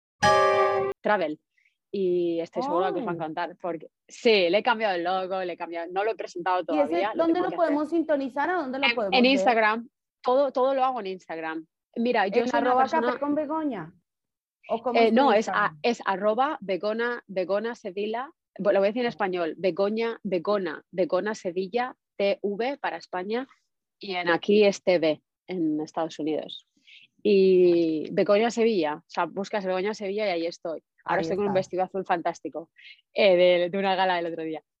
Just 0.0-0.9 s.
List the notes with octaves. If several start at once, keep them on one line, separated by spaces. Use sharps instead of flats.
G4 C5 C#5 D#5 G#5 D6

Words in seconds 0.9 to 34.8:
Travel y estoy seguro que os va a oh. encantar porque sí, le he cambiado el logo, le he cambiado, no lo he presentado todavía. ¿Y ¿Dónde lo, podemos sintonizar o dónde lo en, podemos En Instagram, todo, todo lo hago en Instagram. Mira, yo ¿En soy arroba café con Begoña? Eh, no, es, es arroba Begona, Begona Sevilla, lo voy a decir en español, Begoña, Begona, Begona Sevilla, TV para España y en aquí es TV en Estados Unidos. Y Begoña Sevilla, o sea, buscas Begoña Sevilla y ahí estoy. Ahora estoy con un vestido azul fantástico eh, de, una gala del otro día.